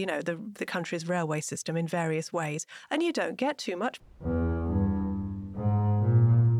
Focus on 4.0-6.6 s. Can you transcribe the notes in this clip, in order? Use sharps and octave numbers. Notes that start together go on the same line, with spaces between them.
E2
G2
G#2
A#2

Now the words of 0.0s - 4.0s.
you know, the the country's railway system in various ways, and you don't get too much